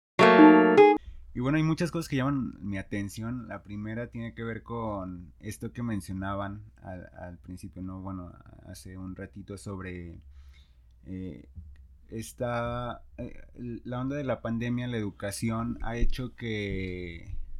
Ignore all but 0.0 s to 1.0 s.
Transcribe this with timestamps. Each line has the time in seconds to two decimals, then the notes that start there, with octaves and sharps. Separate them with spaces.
0.19 F#3 A3 A#3
0.38 D#4
0.77 G#4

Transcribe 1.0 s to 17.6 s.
Y bueno, hay muchas cosas que llaman mi atención. La primera tiene que ver con esto que mencionaban al, principio, ¿no? Bueno, hace un ratito sobre eh, esta, eh, la onda de la pandemia, la educación, ha hecho que